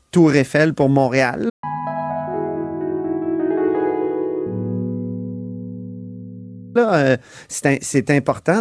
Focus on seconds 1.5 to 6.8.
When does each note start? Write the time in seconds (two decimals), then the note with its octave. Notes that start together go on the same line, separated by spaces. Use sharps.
1.63 D#3 G#3 B3 G#5 B5
1.87 E5 G#5
2.10 D#5 F#5
2.28 F#4
2.34 E4 G#4
2.57 E4
2.81 D#4 F#4
3.04 E4
3.22 E4
3.39 D#4 F#4
3.51 G#4
3.57 F#4 A4
3.75 G#4 B4
4.46 A2 F#3 B3